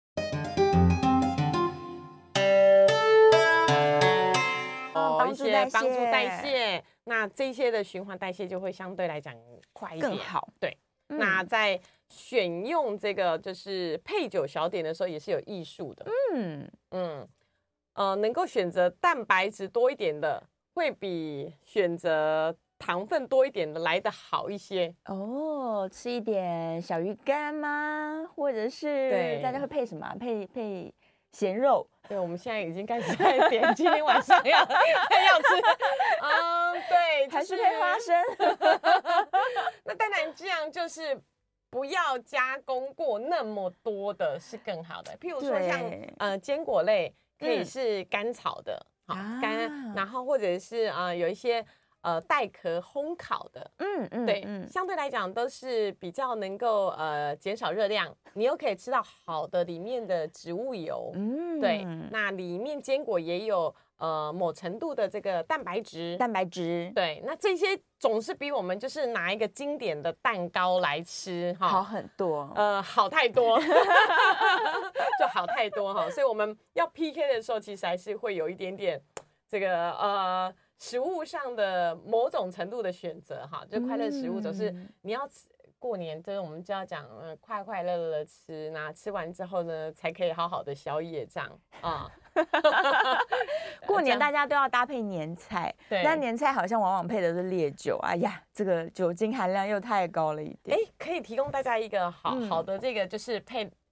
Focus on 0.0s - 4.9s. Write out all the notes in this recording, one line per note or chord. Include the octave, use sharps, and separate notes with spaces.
D#5
D3
F5
G4
F2
G#5
C4
F5
D3
F4
G3
A4
E4
D3
F#3
C4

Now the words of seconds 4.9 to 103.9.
有一些帮助代谢，那这些的循环代谢就会相对来讲快一点，更好，对。那在选用这个就是配酒小点的时候，也是有艺术的。嗯嗯，呃，能够选择蛋白质多一点的，会比选择糖分多一点的来的好一些。哦，吃一点小鱼干吗？或者是对大家会配什么？配配咸肉？对，我们现在已经开始在点，今天晚上要 要吃。嗯，对，还是配花生。那当然，这样就是不要加工过那么多的，是更好的。譬如说像呃坚果类，可以是干炒的，好干，然后或者是呃有一些。呃，带壳烘烤的，嗯嗯，对，嗯，相对来讲都是比较能够呃减少热量，你又可以吃到好的里面的植物油，嗯，对，那里面坚果也有呃某程度的这个蛋白质，蛋白质，对，那这些总是比我们就是拿一个经典的蛋糕来吃哈。好很多，呃，好太多，就好太多哈，所以我们要 PK 的时候，其实还是会有一点点 这个呃。食物上的某种程度的选择，哈，就快乐食物，总是你要吃过年，就是我们就要讲，呃，快快乐乐的吃，那吃完之后呢，才可以好好的消业障啊。过年大家都要搭配年菜，对，但年菜好像往往配的是烈酒，哎呀，这个酒精含量又太高了一点。哎，可以提供大家一个好好的这个，就是配，